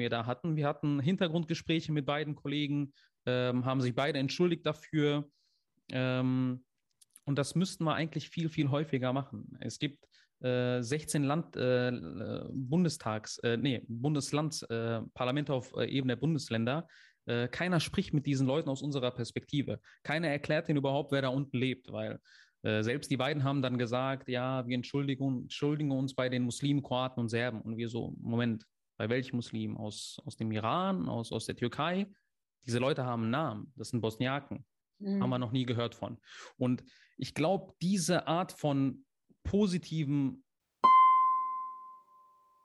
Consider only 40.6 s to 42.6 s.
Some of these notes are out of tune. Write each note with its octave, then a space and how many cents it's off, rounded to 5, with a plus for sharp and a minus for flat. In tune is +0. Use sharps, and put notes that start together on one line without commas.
C6 -15